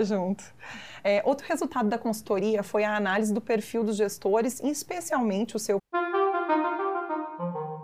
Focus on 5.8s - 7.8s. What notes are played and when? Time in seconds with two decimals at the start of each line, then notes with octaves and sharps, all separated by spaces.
5.94 F4
6.14 G4
6.34 F4
6.49 D#4
6.64 F4
6.79 G4
6.95 F4
7.09 D#4
7.39 F3
7.54 D#3